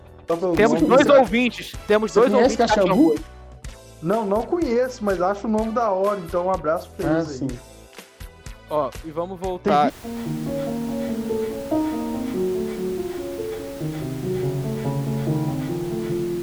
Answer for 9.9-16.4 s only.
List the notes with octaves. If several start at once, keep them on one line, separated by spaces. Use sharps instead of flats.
A#3
D#3
C#4
A#3
C#4
A3
A4
C#4
D#4
A#3
C4
F#3
A3
F#3
F4
C#4
A4
C#4
D#3
C3
F#3
C#3
A3
C#3
A3
D#3
C4
F3
A3
F3